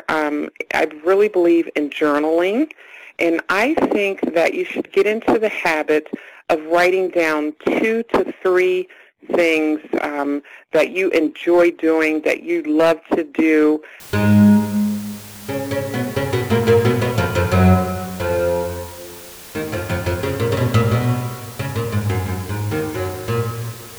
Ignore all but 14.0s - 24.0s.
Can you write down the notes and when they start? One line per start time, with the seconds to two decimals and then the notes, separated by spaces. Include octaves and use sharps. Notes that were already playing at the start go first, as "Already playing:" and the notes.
14.13 G#2 G#3
15.49 C#3 C#4
15.71 C#3 C#4
15.94 B2 B3
16.16 C#3 C#4
16.33 B2 B3
16.50 A#2 A#3
16.67 A#2 A#3
16.85 B2 B3
17.02 B2 B3
17.18 F2 F3
17.35 F2 F3
17.51 F#2 F#3
18.20 F2 F3
19.55 D#2 D#3
19.72 F2 F3
19.90 F2 F3
20.06 F2 F3
20.23 C#3
20.40 A#2
20.52 C#3
20.57 B2
20.74 A#2
20.92 B2
21.59 C#3
21.76 A#2
21.92 G#2
22.10 F#2
22.26 F#2
22.49 G#2
22.71 D#2 D#3
22.94 F#2 F#3
23.28 A#2